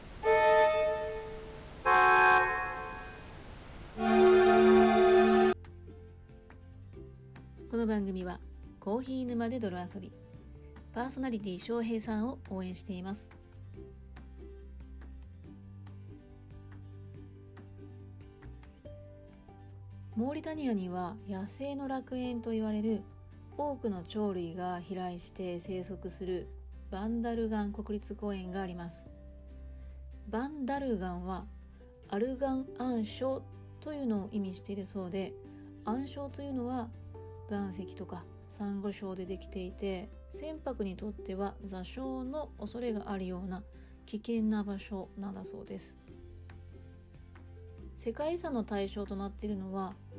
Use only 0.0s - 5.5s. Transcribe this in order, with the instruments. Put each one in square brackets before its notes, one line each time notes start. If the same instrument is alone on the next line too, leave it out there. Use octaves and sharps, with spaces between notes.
[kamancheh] A4 D#5
[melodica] F#4 A4 C5 G#5
[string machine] A3 F#4 F5 G5 D#6 A6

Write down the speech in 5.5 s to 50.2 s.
この番組はコーヒー沼で泥遊びパーソナリティ翔平さんを応援しています。モーリタニアには野生の楽園と言われる多くの鳥類が飛来して生息するバンダルガン国立公園があります。バンダルガンはアルガン暗礁というのを意味しているそうで暗礁というのは岩石とかサンゴ礁でできていて船舶にとっては座礁の恐れがあるような危険な場所なんだそうです。世界遺産の対象となっているのは